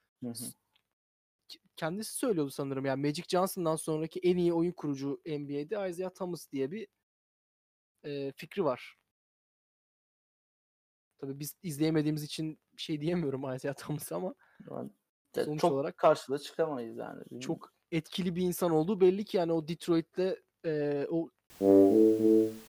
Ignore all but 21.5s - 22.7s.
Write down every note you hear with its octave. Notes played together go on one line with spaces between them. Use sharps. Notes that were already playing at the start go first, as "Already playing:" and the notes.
G2
A2
A2